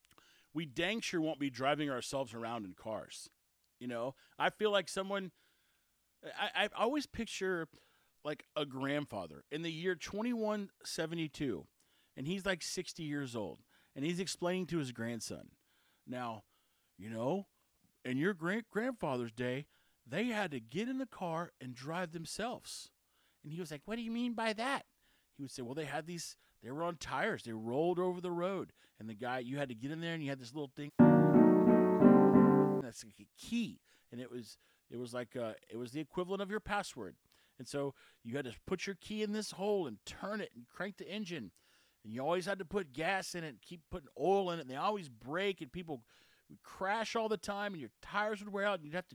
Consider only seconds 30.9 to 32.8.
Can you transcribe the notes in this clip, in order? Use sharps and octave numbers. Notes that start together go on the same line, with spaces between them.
D#3 F#3 A#3 D4
F#3 A3 D#4
F#3 A3 D#4
D3 G3 C4
D3 G3 C4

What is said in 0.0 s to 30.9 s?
We dang sure won't be driving ourselves around in cars. You know, I feel like someone, I, I always picture like a grandfather in the year 2172, and he's like 60 years old, and he's explaining to his grandson, now, you know, in your great grandfather's day, they had to get in the car and drive themselves. And he was like, What do you mean by that? He would say, Well, they had these, they were on tires, they rolled over the road. And the guy, you had to get in there and you had this little thing